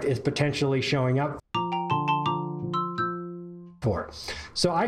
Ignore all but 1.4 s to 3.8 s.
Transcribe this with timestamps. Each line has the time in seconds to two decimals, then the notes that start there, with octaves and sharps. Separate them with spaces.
1.54 F3 A#5 D6
1.72 G5 A#5
1.90 D3 A5 C6
2.08 A5 C6
2.26 F3 A#5 D6
2.62 F3
2.74 C6 E6
2.98 F3 E6 G6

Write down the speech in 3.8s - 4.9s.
for. So I